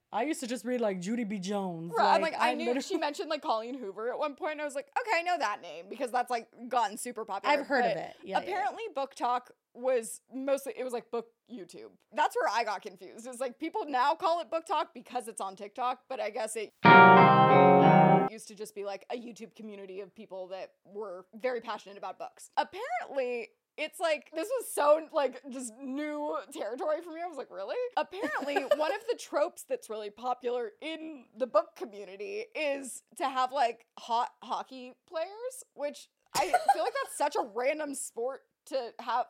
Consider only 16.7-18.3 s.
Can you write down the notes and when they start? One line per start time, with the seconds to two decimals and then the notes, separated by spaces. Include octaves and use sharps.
16.85 C2 C3 F#3 A#3 A#4
17.17 C2 C3 D#3 C4 C5
17.49 C#2 C#3 F#3
17.81 C2 C3 D#3 F#3